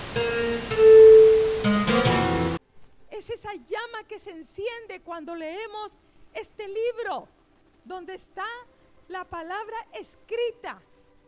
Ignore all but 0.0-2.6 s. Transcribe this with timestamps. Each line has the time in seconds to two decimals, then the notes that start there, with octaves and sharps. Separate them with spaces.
0.16 A#3
0.71 A4
1.64 G#3
1.87 F3 A#3 B3
2.04 F2 E3 F#4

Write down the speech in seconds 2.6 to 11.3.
Es esa llama que se enciende cuando leemos este libro, donde está la palabra escrita.